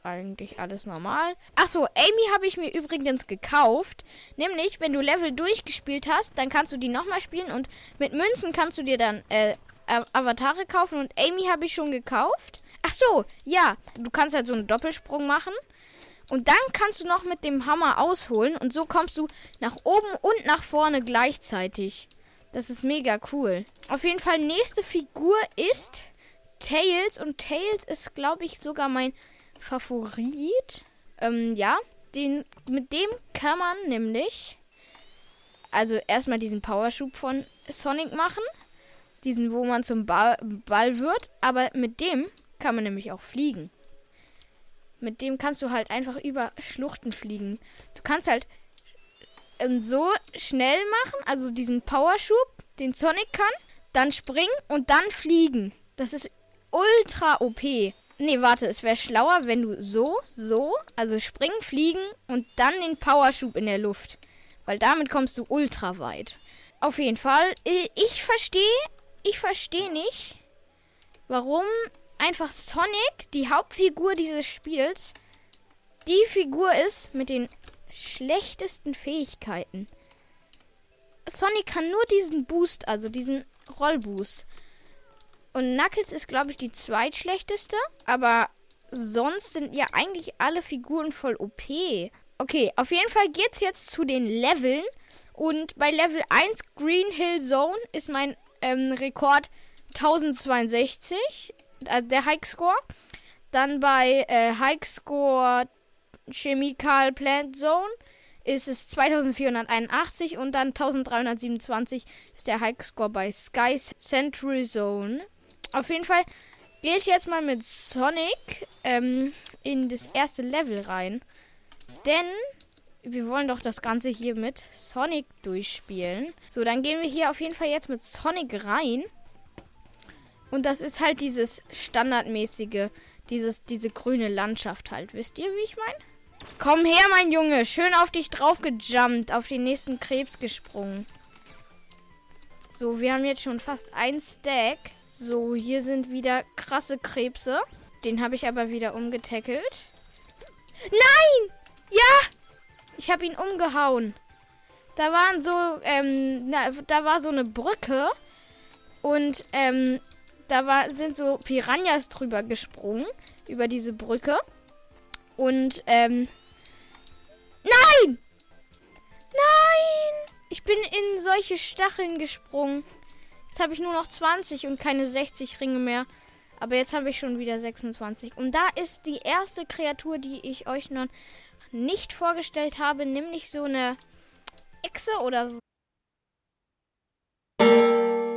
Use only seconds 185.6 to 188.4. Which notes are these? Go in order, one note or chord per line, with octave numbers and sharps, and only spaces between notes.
G3 A#3 A4 F5